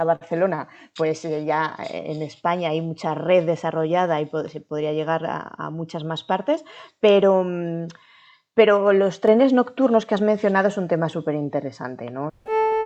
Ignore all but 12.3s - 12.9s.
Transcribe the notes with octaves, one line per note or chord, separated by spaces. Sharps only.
A4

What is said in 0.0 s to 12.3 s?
a Barcelona, pues eh, ya en España hay mucha red desarrollada y se podría llegar a, muchas más partes, pero... Mm, pero los trenes nocturnos que has mencionado es un tema súper interesante, ¿no?